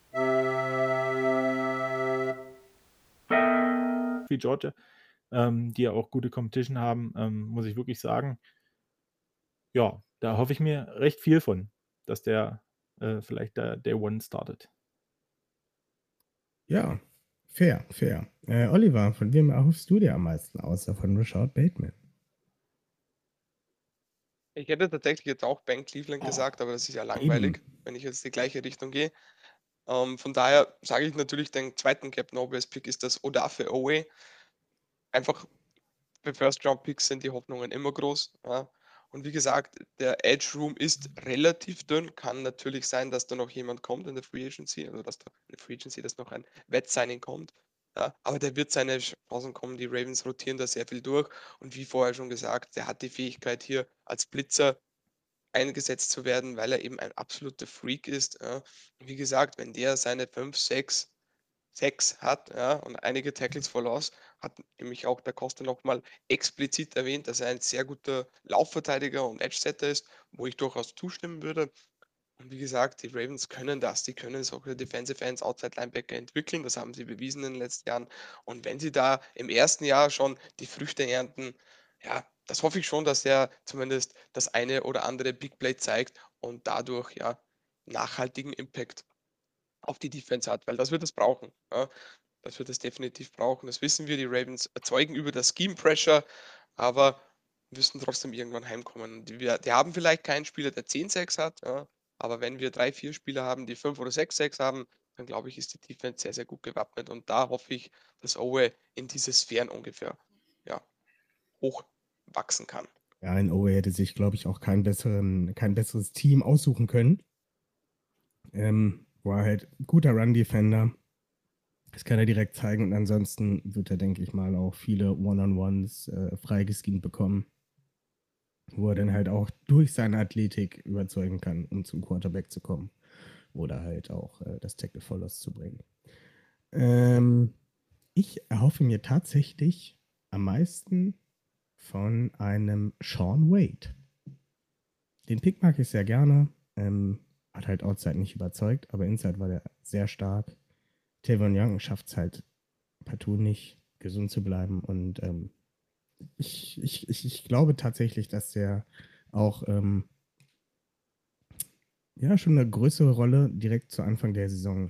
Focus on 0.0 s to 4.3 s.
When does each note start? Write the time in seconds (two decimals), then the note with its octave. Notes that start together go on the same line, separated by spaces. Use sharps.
0.14 C3 E5
3.30 B3 A4 A#4 D#5 E5 G5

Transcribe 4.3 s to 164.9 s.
wie Georgia, ähm, die ja auch gute Competition haben, ähm, muss ich wirklich sagen, ja, da hoffe ich mir recht viel von, dass der äh, vielleicht der Day One startet. Ja, Fair, fair. Äh, Oliver, von wem erhoffst du dir am meisten, außer von Richard Bateman? Ich hätte tatsächlich jetzt auch Ben Cleveland oh. gesagt, aber das ist ja langweilig, Eben. wenn ich jetzt die gleiche Richtung gehe. Ähm, von daher sage ich natürlich, den zweiten Captain Obvious Pick ist das Odafe Owe. Einfach für First Round Picks sind die Hoffnungen immer groß. Ja. Und wie gesagt, der Edge Room ist relativ dünn. Kann natürlich sein, dass da noch jemand kommt in der Free Agency, also dass da in der Free Agency, dass noch ein Wettsigning kommt. Ja, aber der wird seine Chancen kommen. Die Ravens rotieren da sehr viel durch. Und wie vorher schon gesagt, der hat die Fähigkeit hier als Blitzer eingesetzt zu werden, weil er eben ein absoluter Freak ist. Ja. Wie gesagt, wenn der seine 5, 6, 6 hat ja, und einige Tackles for Loss, hat nämlich auch der Costa nochmal explizit erwähnt, dass er ein sehr guter Laufverteidiger und Edge-Setter ist, wo ich durchaus zustimmen würde. Und wie gesagt, die Ravens können das. Die können sogar Defensive Ends, Outside Linebacker entwickeln. Das haben sie bewiesen in den letzten Jahren. Und wenn sie da im ersten Jahr schon die Früchte ernten, ja, das hoffe ich schon, dass er zumindest das eine oder andere Big Play zeigt und dadurch ja nachhaltigen Impact auf die Defense hat, weil das wird es brauchen. Ja. Das wird es definitiv brauchen. Das wissen wir. Die Ravens erzeugen über das Scheme Pressure, aber müssen trotzdem irgendwann heimkommen. Die, die haben vielleicht keinen Spieler, der 10-6 hat, ja, aber wenn wir drei, vier Spieler haben, die 5 oder 6-6 haben, dann glaube ich, ist die Defense sehr, sehr gut gewappnet. Und da hoffe ich, dass Owe in diese Sphären ungefähr ja, hochwachsen kann. Ja, in Owe hätte sich, glaube ich, auch kein, besseren, kein besseres Team aussuchen können. Ähm, war halt guter Run-Defender. Das kann er direkt zeigen und ansonsten wird er, denke ich mal, auch viele One-on-Ones äh, freigeschemt bekommen wo er dann halt auch durch seine Athletik überzeugen kann, um zum Quarterback zu kommen. Oder halt auch äh, das Tackle Follows zu bringen. Ähm, ich erhoffe mir tatsächlich am meisten von einem Sean Wade. Den Pick mag ich sehr gerne. Ähm, hat halt Outside nicht überzeugt, aber Inside war der sehr stark. Tavon Young schafft es halt partout nicht, gesund zu bleiben und ähm, ich, ich, ich, ich glaube tatsächlich, dass der auch ähm, ja schon eine größere Rolle direkt zu Anfang der Saison